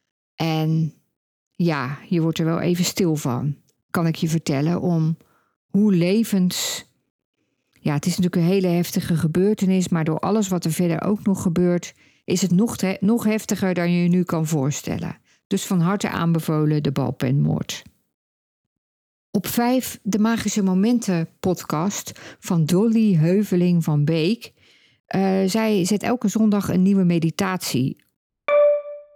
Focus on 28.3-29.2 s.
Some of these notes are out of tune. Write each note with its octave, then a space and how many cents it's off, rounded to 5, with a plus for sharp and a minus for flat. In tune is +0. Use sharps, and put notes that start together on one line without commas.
D5 -5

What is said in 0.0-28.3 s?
En ja, je wordt er wel even stil van, kan ik je vertellen, om hoe levens. Ja, het is natuurlijk een hele heftige gebeurtenis, maar door alles wat er verder ook nog gebeurt, is het nog, nog heftiger dan je je nu kan voorstellen. Dus van harte aanbevolen de balpenmoord. Op 5 de Magische Momenten podcast van Dolly Heuveling van Beek. Uh, zij zet elke zondag een nieuwe meditatie